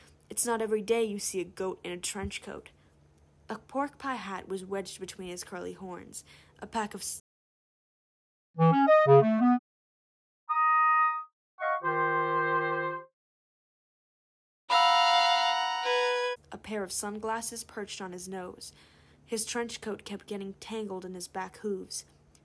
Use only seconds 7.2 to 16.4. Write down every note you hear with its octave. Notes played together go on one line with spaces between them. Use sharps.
E3
C#4
D#5
C#3
A3
B3
A#5 D#6
D#5 F5 F#5 C#6
D#3 F4 G4 C5
F5 F#5 A#5 B5 E6
B4 G#6